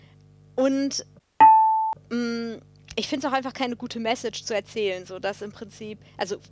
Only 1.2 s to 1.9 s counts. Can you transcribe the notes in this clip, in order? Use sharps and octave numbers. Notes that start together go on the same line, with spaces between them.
A5